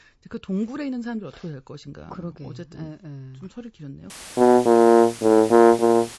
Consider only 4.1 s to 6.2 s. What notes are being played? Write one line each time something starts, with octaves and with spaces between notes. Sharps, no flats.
B2
A#2
A2
A#2
A#2